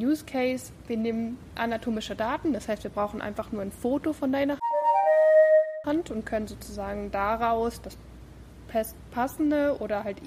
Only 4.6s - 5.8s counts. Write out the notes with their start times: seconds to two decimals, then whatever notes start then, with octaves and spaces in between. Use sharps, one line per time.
4.62 A#5
4.72 D5
4.83 A#5
4.94 G5
5.04 D#5